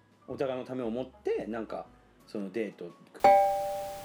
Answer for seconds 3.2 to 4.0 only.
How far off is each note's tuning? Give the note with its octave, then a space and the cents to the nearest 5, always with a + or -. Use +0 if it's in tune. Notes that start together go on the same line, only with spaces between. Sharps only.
D5 +0 G5 +15